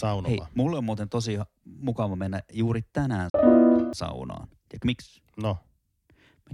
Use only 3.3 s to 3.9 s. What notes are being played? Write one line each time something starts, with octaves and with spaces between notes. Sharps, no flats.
B3 E4 F4 D5 D#5